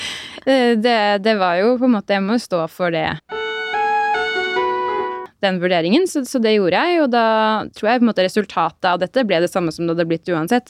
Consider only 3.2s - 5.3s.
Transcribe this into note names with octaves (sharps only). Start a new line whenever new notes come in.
A4 F#5
A4 G#5
A4 F#5
F#4
F#4 B4
G#4
F#4